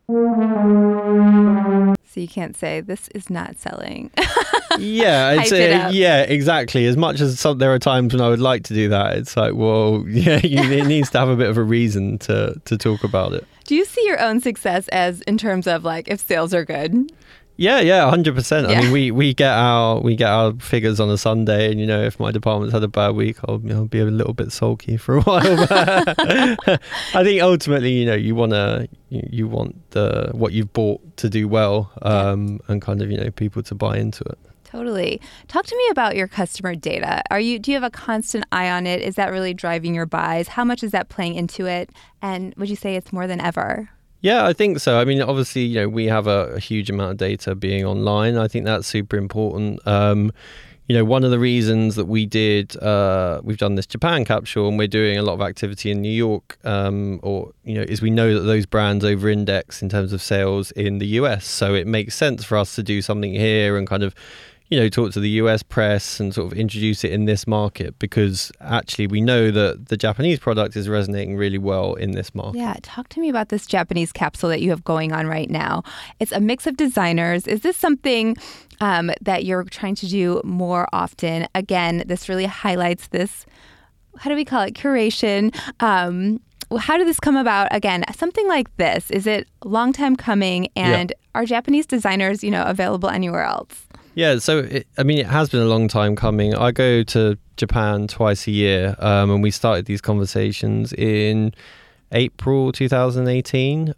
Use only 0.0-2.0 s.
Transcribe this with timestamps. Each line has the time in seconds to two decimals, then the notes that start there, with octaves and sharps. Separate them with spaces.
0.09 A#3
0.32 A3
0.55 G#3
1.47 G3